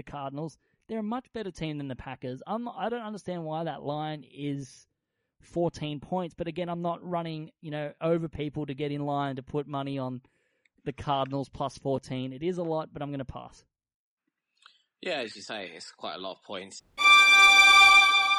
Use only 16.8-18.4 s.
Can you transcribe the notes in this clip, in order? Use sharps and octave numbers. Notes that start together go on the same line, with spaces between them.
G5 D6